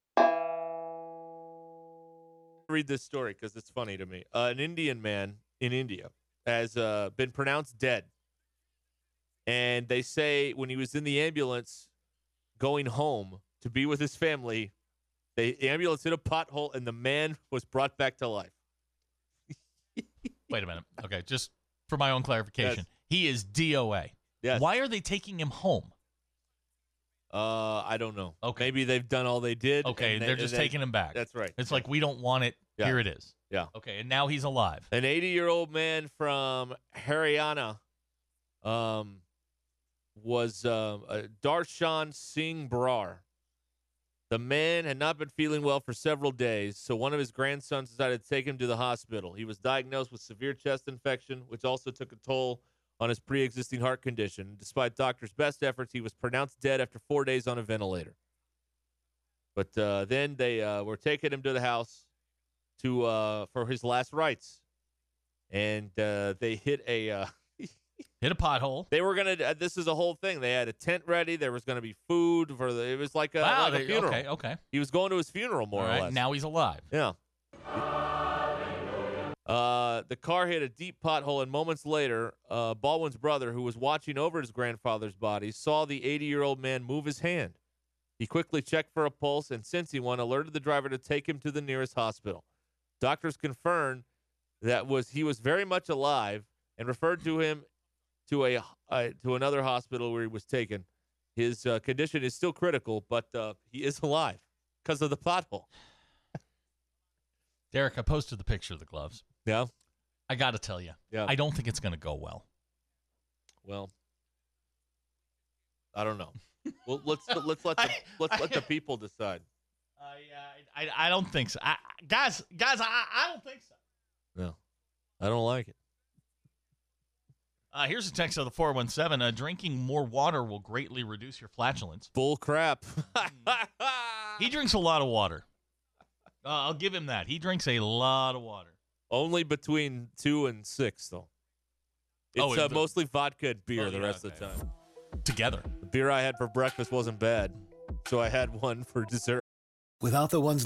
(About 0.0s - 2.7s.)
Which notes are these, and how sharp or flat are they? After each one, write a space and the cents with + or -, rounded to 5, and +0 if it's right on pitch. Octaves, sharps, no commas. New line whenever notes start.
E3 +0 F5 -35 G#5 -30